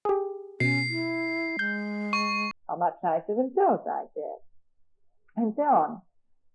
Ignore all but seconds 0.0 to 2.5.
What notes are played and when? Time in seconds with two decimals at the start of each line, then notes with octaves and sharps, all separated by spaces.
0.05 G4 G#4
0.60 B2 C#4 C7
0.89 E4
1.59 G#3 G6
2.13 C#6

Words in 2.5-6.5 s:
are much nicer themselves like that, and so on.